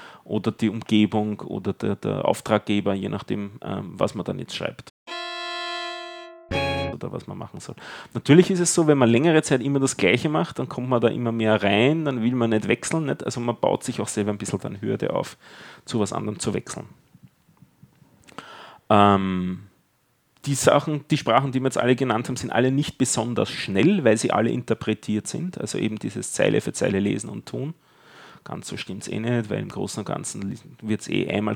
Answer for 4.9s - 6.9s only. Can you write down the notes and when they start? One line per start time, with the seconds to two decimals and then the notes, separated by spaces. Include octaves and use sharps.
5.08 F4 E5
6.51 F2 C#3 C#5 G#5